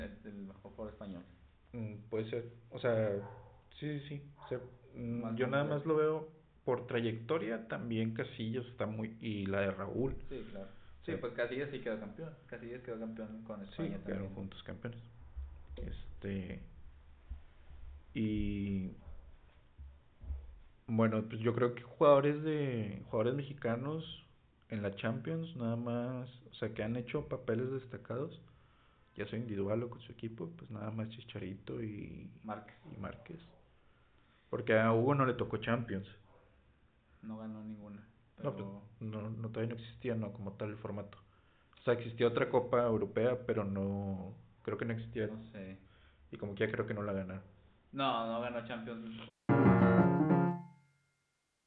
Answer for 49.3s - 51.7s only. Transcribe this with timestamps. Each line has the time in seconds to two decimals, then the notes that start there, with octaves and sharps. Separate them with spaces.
49.49 A#2 C#3
49.59 C3
49.65 F#2 A#2
49.81 F#2 A#2
49.98 C#3 F3
50.20 D#3
50.29 C#3 F3